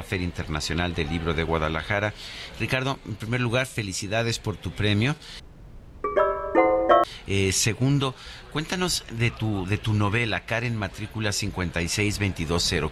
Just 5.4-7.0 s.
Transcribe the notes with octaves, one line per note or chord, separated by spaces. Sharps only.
G#4
G4 D5 D#5 B5 E6
E4 A4 C5 F#5 C6
F4 D5 E5 F5 C#6 E6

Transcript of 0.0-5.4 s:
Feria Internacional del Libro de Guadalajara. Ricardo, en primer lugar, felicidades por tu premio.